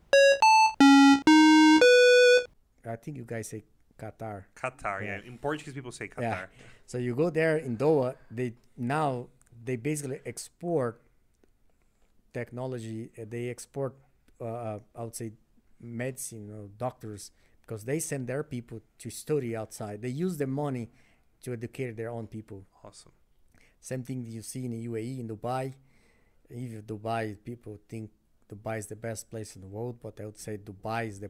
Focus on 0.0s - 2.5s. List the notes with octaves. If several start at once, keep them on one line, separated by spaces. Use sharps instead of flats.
C#5
A5
C#4
D#4
B4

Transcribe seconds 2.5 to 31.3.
I think you guys say Qatar. Qatar, yeah. Yeah. In Portuguese, people say Qatar. Yeah. So you go there in Doha, they now they basically export technology. uh, They export, uh, uh, I would say, medicine or doctors because they send their people to study outside. They use the money to educate their own people. Awesome. Same thing you see in the UAE, in Dubai. Even Dubai, people think Dubai is the best place in the world, but I would say Dubai is the